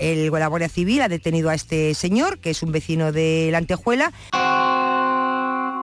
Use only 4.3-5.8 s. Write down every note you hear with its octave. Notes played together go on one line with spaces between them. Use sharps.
C4 F#4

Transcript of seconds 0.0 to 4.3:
el- la Guardia Civil ha detenido a este señor, que es un vecino de la Antejuela,